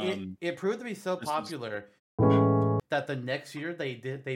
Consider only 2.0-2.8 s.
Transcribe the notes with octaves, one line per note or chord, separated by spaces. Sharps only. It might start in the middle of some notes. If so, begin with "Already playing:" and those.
A2 E3 G#3 C#4